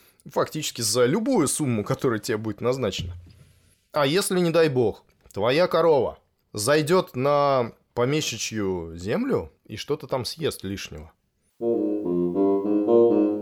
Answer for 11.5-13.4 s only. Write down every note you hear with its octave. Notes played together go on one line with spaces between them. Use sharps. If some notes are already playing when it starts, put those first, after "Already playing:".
A#2
G#2
F2
G2
G#2
A#2
G#2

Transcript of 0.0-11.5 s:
фактически за любую сумму, которая тебе будет назначена. А если, не дай бог, твоя корова зайдет на помещичью землю и что-то там съест лишнего,